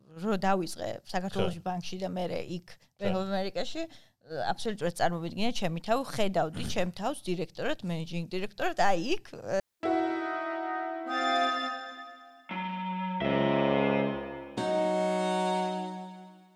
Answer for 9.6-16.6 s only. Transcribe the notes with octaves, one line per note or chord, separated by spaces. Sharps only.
D#4 E4 F#4
C4 F5 G5 D#6 A6
F#3
C#2 C5 E5
F#3 D#4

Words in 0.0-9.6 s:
რო დავიწყე საქართველოს ბანკში და მე იქ ამერიკაში აბსოლუტურად წარმოვიდგინე ჩემი თავი, ხედავდი ჩემ თავს დირექტორად, მენეჯინგ დირექტორად, აი იქ,